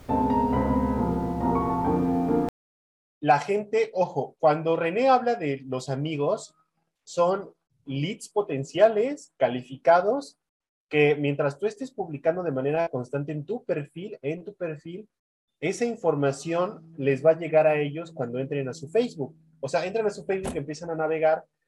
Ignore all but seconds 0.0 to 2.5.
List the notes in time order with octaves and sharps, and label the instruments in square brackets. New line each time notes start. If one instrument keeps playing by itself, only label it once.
[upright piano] C#2 B2 G#3 C4 A5
A#5
C#2 B2 G#3 C4 B5
C2 A#2 F3
C2 A#2 F3 A#5
C#6
A5
F2 D3 F3 A#3 G5
D3 F3 A#3